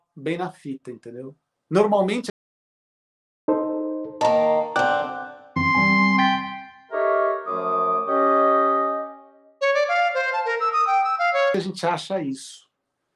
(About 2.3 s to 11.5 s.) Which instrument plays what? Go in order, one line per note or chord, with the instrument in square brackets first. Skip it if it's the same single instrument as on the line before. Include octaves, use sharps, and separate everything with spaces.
[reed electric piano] D#4 A4 C5
[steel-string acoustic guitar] D#3 A#3 [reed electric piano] A5 A#5
[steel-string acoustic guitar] D3 C4 [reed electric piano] G5 D6 F#6
[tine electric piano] F#2 E3 C4 [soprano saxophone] C6
[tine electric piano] G3 C4 G#5
[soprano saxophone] G5 [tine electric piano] C6 A6 B6
[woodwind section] D#4 G4 A4 A#4 C#5 E5
F#2 F3 A3 D6 D#6
C#4 G4 D#5
[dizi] C#5
D5
F5
C5
A5
A#4
E6
D#6
G5
E6
F5
C#5